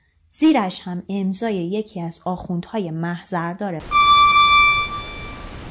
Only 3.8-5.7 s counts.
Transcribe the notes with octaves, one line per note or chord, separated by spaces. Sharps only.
D6
D6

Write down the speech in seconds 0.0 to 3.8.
زیرش هم امضای یکی از آخوندهای محضردار